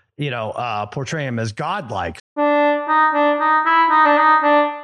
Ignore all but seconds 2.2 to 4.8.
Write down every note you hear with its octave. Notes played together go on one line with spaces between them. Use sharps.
D4
D#4
D4
D#4
E4
D#4
D4
D#4
D4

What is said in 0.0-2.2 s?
you know, uh, portray him as godlike.